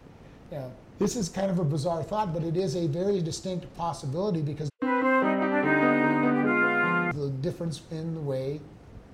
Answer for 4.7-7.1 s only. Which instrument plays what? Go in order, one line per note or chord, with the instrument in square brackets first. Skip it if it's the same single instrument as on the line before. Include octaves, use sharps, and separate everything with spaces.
[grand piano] C4 [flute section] B4
[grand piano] C4 [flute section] C5
[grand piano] G3 [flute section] D#4
[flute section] D#4
[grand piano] G4
[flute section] D4
[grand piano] D3 [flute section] D#4
[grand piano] B3
D3
B3
[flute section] G4
[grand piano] G#3 [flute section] F4
[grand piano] B3
F3